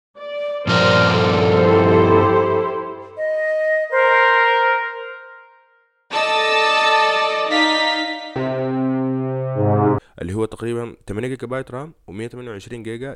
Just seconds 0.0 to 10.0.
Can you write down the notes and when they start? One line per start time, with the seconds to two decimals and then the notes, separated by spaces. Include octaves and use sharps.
0.19 D5
0.67 G2 F3 A#4 C5 D5 F6
1.14 A4
1.56 E4 G4 C5
3.17 D#5
3.91 A#4 C5
6.11 A4 D5 D#5 A5 E6
7.49 D#4 F5 B6
8.36 C3
9.55 G#2